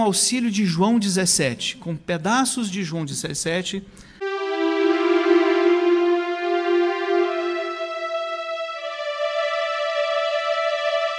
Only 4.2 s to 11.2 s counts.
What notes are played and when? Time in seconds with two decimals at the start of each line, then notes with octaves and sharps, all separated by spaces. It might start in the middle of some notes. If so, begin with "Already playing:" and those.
Already playing: G4
4.33 E4
4.73 F4
6.33 G4
7.12 E5
8.72 D5
9.12 E5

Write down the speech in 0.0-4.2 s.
auxílio de João 17, com pedaços de João 17,